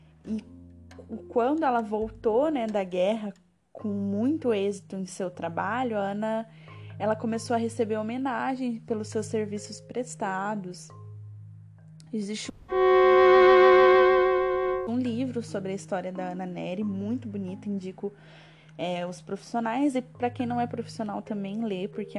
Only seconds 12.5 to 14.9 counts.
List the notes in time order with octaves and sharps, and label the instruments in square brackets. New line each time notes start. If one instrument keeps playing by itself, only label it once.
[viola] F#4 C5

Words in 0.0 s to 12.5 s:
E quando ela voltou, né, da guerra com muito êxito em seu trabalho, a Ana ela começou a receber homenagem pelos seus serviços prestados. Existe